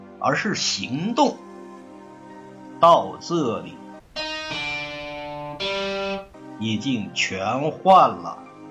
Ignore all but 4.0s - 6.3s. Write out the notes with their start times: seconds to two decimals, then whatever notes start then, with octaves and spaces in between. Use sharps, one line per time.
4.17 D#4
4.51 D3
5.60 G3